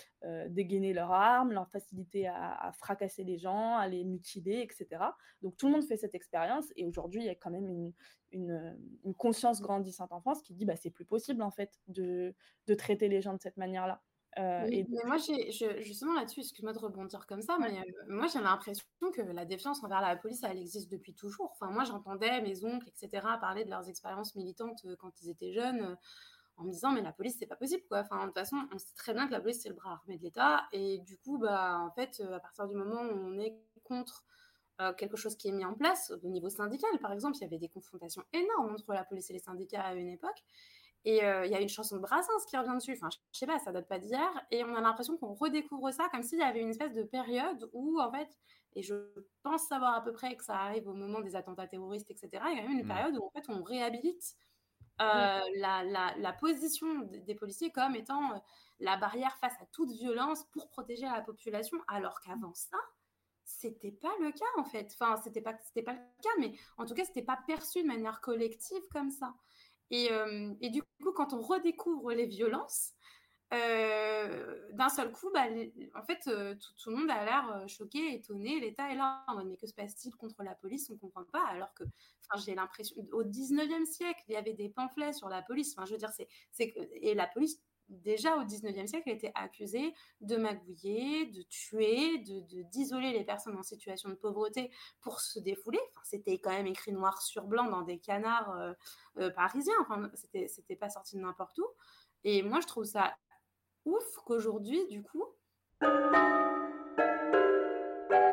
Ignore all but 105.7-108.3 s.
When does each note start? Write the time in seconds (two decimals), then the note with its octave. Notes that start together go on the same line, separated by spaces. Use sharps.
105.81 D4 D#4 C5 C#5 D#5 D#6
106.13 F#4 E5 G#5 D#6 E6
106.98 D#4 A#4 D5 D#5 F5
107.33 F#4 G4 A#4 C5 D5 F5
108.10 G4 B4 D5 F#5 G#5